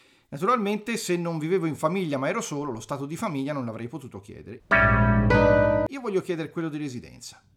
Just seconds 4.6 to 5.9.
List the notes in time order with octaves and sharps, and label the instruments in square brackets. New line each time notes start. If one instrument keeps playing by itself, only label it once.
[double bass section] A#1 G#2 [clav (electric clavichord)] G3 C#4 [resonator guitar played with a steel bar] E5
[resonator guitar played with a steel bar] D4 [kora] D#4 B4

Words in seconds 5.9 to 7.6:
Io voglio chiedere quello di residenza.